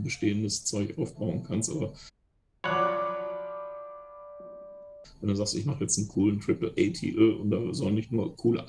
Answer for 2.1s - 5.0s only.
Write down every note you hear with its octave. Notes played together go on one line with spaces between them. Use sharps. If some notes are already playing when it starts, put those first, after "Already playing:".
F3 F#3 C#5 D5 F#5 B5 D6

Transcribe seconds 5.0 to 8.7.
wenn du sagst, ich mache jetzt einen coolen Triple-A-Titel und da sollen nicht nur coole